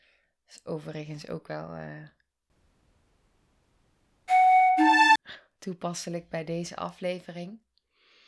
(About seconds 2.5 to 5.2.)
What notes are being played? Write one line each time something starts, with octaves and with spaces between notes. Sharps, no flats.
F#5
D#4 A5